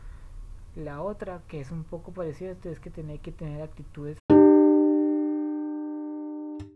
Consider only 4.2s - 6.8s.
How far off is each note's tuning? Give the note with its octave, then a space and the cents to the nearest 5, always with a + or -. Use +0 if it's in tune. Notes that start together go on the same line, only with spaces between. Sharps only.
D4 +45 G4 +0